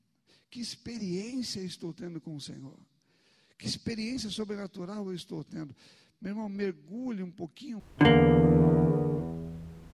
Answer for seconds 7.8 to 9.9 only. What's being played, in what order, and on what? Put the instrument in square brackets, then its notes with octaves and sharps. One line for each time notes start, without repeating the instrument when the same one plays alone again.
[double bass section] E2 [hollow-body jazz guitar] D3 A#3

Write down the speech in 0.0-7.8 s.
que experiência estou tendo com o Senhor, que experiência sobrenatural eu estou tendo. Meu irmão, mergulhe um pouquinho